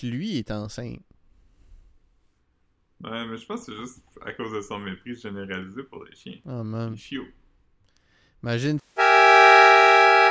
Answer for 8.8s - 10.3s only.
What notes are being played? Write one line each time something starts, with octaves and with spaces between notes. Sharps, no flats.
G4 A#4 E5 G#5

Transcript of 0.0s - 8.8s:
lui est enceinte. Ouais, mais je pense que c'est juste à cause de son mépris généralisé pour les chiens. Oh man. Imagine